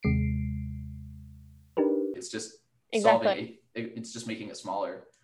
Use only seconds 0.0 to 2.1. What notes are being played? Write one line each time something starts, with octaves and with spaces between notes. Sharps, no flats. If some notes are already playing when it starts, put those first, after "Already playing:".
D#2 C3 G#3 C7 D7
D4 D#4 G4 A#4 B4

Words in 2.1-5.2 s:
It's just exactly. solving it, it's just making it smaller.